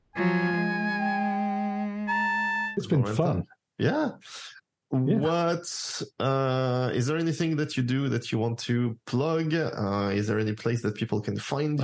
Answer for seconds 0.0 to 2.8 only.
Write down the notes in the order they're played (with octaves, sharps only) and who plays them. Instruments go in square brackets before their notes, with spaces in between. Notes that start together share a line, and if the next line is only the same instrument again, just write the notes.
[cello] F3 F#3 [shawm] G#5
[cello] G#3
[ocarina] G5
[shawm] A5 [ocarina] A#5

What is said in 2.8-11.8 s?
It's been fun. Yeah, yeah. What uh, is there anything that you do that you want to plug? Uh, is there any place that people can find you?